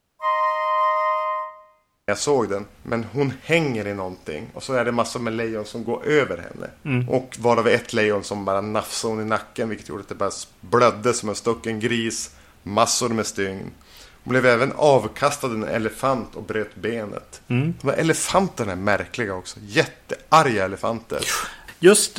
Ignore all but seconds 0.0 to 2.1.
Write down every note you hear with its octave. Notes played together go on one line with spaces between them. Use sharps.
D#5 A#5 C6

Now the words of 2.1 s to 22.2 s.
jag såg den. Men hon hänger i någonting. Och så är det massor med lejon som går över henne. Och varav ett lejon som bara nafsade hon i nacken. Vilket gjorde att det bara blödde som en stucken gris. Massor med stygn. Blev även avkastad en elefant och bröt benet. De här elefanterna är märkliga också. Jättearga elefanter. Just,